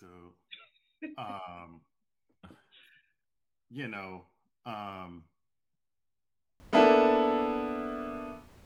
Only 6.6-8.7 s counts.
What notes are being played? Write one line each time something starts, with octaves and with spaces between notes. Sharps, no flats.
A#3 B3 D4 E4 A4